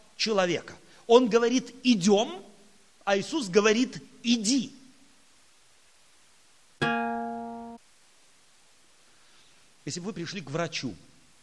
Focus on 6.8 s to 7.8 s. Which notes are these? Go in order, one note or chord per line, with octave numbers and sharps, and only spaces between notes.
A#3 G#5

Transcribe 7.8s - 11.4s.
Если бы вы пришли к врачу,